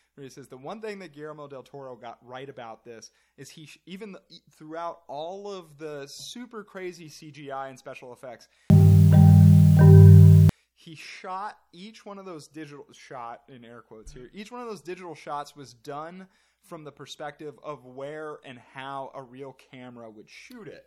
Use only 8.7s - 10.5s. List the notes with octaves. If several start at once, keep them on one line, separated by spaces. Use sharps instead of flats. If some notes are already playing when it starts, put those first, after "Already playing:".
Already playing: G2 D#3 G3
G2 D#3 G3
G2 D#3 G3